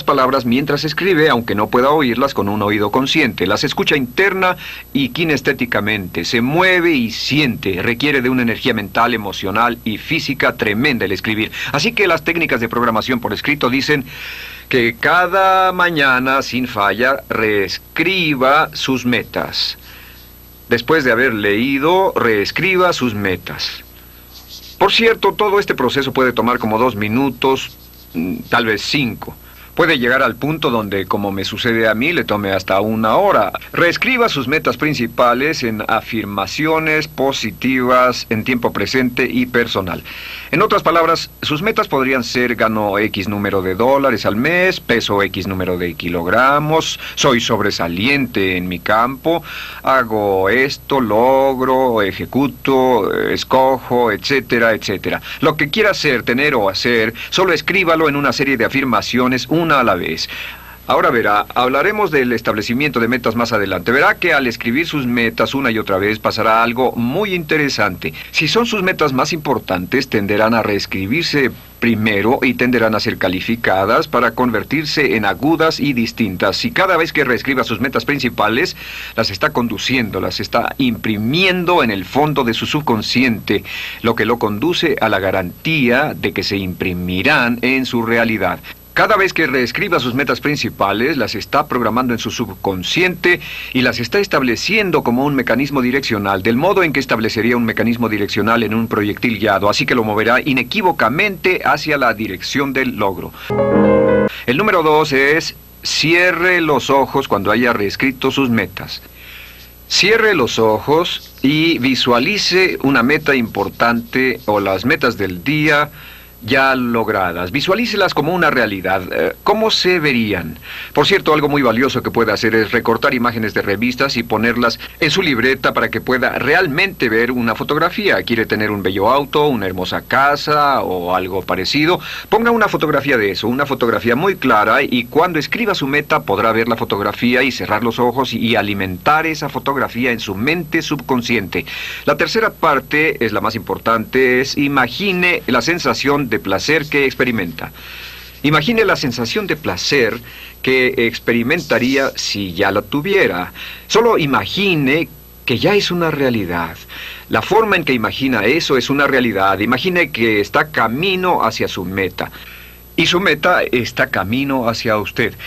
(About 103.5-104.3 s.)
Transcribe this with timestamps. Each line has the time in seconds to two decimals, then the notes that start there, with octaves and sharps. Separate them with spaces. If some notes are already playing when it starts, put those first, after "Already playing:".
Already playing: E1 G#4
103.58 C#5
103.71 D#2 D#3 G#3
103.84 C5
104.08 B4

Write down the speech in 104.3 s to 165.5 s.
El número dos es cierre los ojos cuando haya reescrito sus metas. Cierre los ojos y visualice una meta importante o las metas del día, ya logradas. Visualícelas como una realidad. Eh, ¿Cómo se verían? Por cierto, algo muy valioso que puede hacer es recortar imágenes de revistas y ponerlas en su libreta para que pueda realmente ver una fotografía. Quiere tener un bello auto, una hermosa casa o algo parecido. Ponga una fotografía de eso, una fotografía muy clara y cuando escriba su meta podrá ver la fotografía y cerrar los ojos y alimentar esa fotografía en su mente subconsciente. La tercera parte es la más importante, es imagine la sensación placer que experimenta. Imagine la sensación de placer que experimentaría si ya la tuviera. Solo imagine que ya es una realidad. La forma en que imagina eso es una realidad. Imagine que está camino hacia su meta. Y su meta está camino hacia usted.